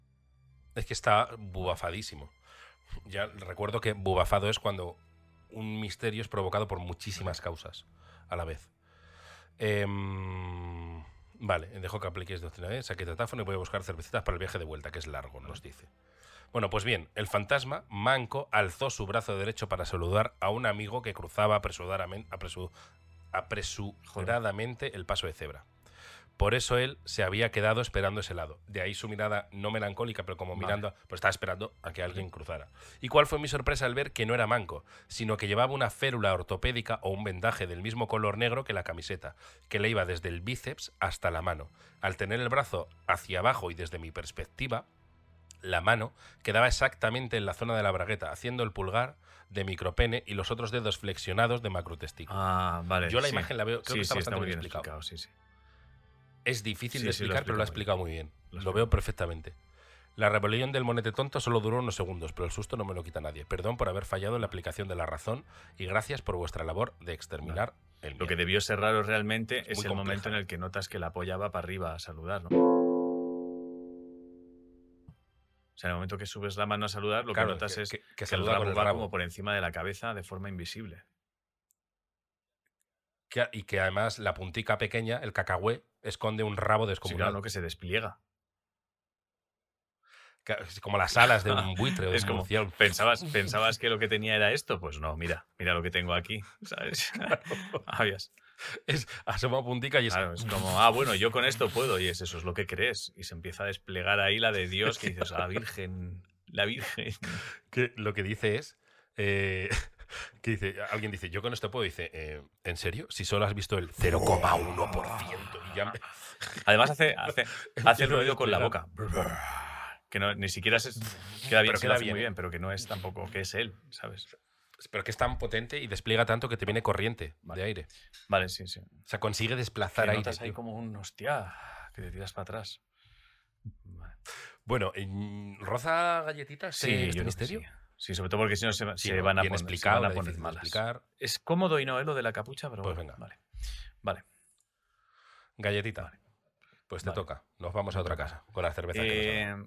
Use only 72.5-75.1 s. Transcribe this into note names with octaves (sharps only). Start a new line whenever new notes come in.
C4 F4 A4 B4 C#5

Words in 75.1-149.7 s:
O sea, en el momento que subes la mano a saludar, lo Claro, que notas que- es que- que que, el rabo va como por encima de la cabeza de forma invisible. Y que además la puntica pequeña, el cacahué, esconde un rabo Sí, descomunal. claro, ¿no? que se despliega. Es Como las alas de un buitre Es como. ¿Pensabas, ¿Pensabas que lo que tenía era esto? Pues no, mira, mira lo que tengo aquí, ¿sabes? Habías- Es, asoma puntica y es Claro, es como, ah, bueno, yo con esto puedo, y es eso, es lo que crees. Y se empieza a desplegar ahí la de Dios, que dices, la Virgen, la Virgen. que lo que dice es eh, Que dice, alguien dice, yo con esto puedo, dice, eh, ¿en serio? Si solo has visto el 0,1% y ya me- Además hace, hace, hace el ruido con la boca. Que no, ni siquiera se, queda bien, Pero queda bien, muy ¿eh? bien, pero que no es tampoco que es él, ¿sabes? Pero que es tan potente y despliega tanto que te viene corriente Vale. de aire. Vale, sí, sí. O sea, consigue desplazar Que aire. notas ahí como un hostia que te tiras para atrás. Vale. Bueno, ¿en- ¿roza galletitas Sí, este yo misterio? sí. Sobre todo porque si no se, Sí, se ¿no? van a poner, se van a malas. explicar. Es cómodo y no ¿eh? lo de la capucha, pero Pues bueno, venga. vale. Vale. Galletita. Pues te Vale. toca. Nos vamos a otra casa con la cerveza que nos.